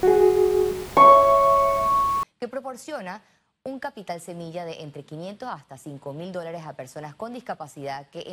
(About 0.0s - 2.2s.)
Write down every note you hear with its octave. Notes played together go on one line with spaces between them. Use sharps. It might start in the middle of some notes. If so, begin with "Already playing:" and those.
F#4 G#4
C#5 E5 C#6